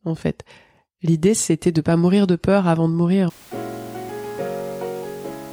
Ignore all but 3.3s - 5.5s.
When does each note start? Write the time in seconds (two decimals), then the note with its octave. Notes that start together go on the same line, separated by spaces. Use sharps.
3.51 A#2 G#3 C#4 E4 F#4
3.95 F#4
4.09 G#4
4.24 G#4
4.38 C#3 F#3 A#3 C#4
4.81 F#4 A#4
5.02 G#4
5.24 C#3 G#3 C#4 E4 G#4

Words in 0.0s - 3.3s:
En fait, l'idée c'était de pas mourir de peur avant de mourir.